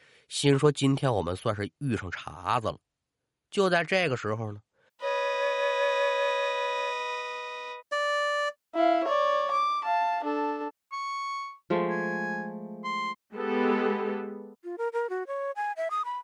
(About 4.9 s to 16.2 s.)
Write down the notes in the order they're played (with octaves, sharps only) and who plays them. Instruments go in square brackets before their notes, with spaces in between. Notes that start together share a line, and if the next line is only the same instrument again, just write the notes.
[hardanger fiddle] B4 D#5 [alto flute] C#5
[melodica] D5
[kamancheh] E4 F5
C#5 D5
D6
F5 A5
D4 A4
[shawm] C#6
[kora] F3 G#3 A3
[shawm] G#5
C6
[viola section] G#3 B3 G4 A4
[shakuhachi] F4
A#4
A#4
F#4
C#5
G#5
E5
D#6
B5